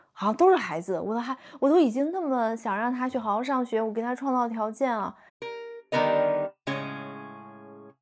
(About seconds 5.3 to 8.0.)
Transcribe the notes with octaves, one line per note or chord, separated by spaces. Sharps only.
A#4
D3 D#3 G3 B3 A#4 D#5
A2 C#3 G#3 C#4 G#4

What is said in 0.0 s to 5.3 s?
好像都是孩子，我都还我都已经那么想让他去好好上学，我给他创造条件了，